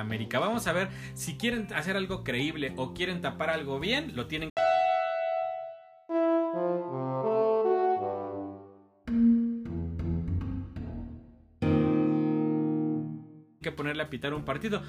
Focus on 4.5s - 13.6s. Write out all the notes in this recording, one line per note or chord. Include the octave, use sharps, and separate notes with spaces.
E5 F#5
E4
F3
C3
A3
F#4
G2
A#3
E2
E2
F#2
C4
D#1
A#2 D#3 C4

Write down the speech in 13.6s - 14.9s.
que ponerle a pitar un partido.